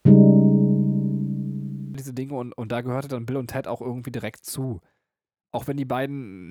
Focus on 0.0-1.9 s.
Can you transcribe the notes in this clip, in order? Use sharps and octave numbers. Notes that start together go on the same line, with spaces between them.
C#3 G3 G#3 D#4